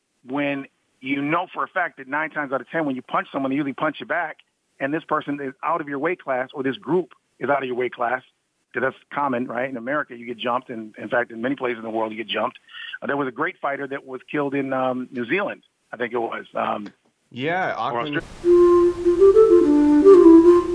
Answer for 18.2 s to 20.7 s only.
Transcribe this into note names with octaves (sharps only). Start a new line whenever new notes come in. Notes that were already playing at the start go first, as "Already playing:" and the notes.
F4
F4
G4
A4
F4
D4
G4
F4
E4
F4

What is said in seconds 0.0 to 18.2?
when you know for a fact that nine times out of ten, when you punch someone, they usually punch you back, and this person is out of your weight class, or this group is out of your weight class, because that's common, right? In America, you get jumped, and in fact, in many places in the world, you get jumped. Uh, there was a great fighter that was killed in um, New Zealand, I think it was. Um, Yeah, Auckland, New.